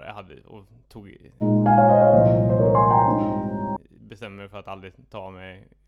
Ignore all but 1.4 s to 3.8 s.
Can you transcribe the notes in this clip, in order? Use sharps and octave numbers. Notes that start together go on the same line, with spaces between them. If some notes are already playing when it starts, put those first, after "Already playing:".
Already playing: A#2 G#3 D#4
F5 G#5
C#5 F5
C5 D#5
C#5 F5
C2 A#2 F3 C5 D#5
C5
A#4 C#5
G#5 C6
G5 A#5
G#2 G3 C4 D#4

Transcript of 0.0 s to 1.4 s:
Jag hade, och tog,